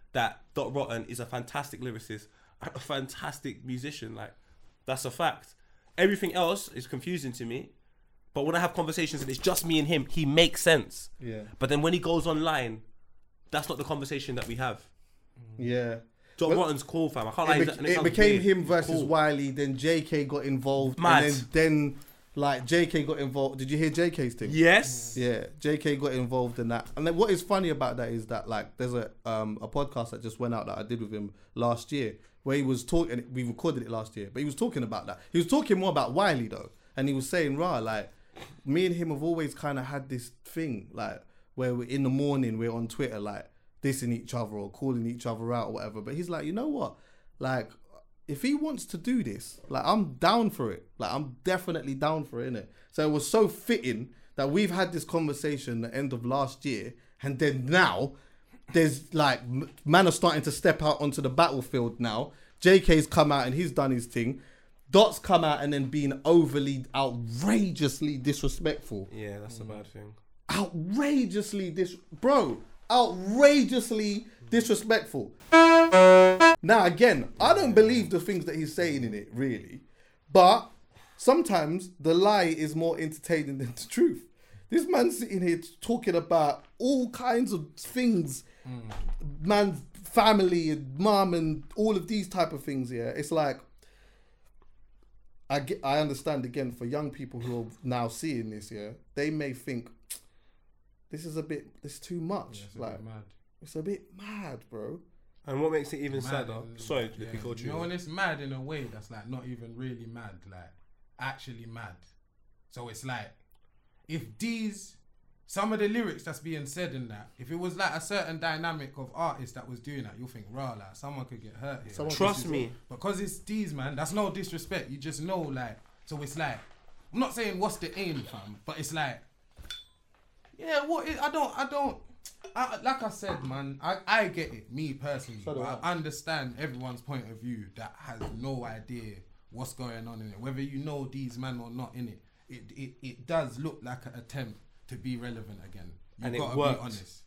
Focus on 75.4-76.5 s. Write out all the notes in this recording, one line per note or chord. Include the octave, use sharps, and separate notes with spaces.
E4
F#3
E4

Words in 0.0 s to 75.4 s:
that Dot Rotten is a fantastic lyricist, a fantastic musician. Like that's a fact. Everything else is confusing to me. But when I have conversations and it's just me and him, he makes sense. Yeah. But then when he goes online, that's not the conversation that we have. Yeah. John Well, Rotten's cool, fam. I can't. It, and be- it sounds became weird. him versus Cool. Wiley. Then JK got involved, Mad. and then, then like JK got involved. Did you hear JK's thing? Yes. Yeah, JK got involved in that. And then what is funny about that is that like there's a um a podcast that just went out that I did with him last year where he was talking we recorded it last year, but he was talking about that. He was talking more about Wiley though. And he was saying, rah, like me and him have always kind of had this thing, like where we're in the morning we're on Twitter like dissing each other or calling each other out or whatever. But he's like, you know what? Like if he wants to do this, like I'm down for it. Like I'm definitely down for it, innit? So it was so fitting that we've had this conversation at the end of last year, and then now there's like man are starting to step out onto the battlefield now. JK's come out and he's done his thing. Dot's come out and then being overly outrageously disrespectful. Yeah, that's a bad thing. Outrageously dis bro, outrageously disrespectful.